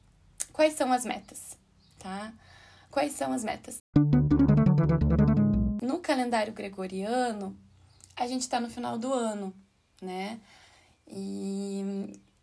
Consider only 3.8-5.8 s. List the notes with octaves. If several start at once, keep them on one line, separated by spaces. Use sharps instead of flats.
D3 D4
D2 B3
D2 D4
C#4
D3 G#3
A3
D3 F#3
E3
D2
E3
D2 D3
E3
D3 G#3
A3
A2 G#3
B1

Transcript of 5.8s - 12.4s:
No calendário gregoriano, a gente tá no final do ano, né? E,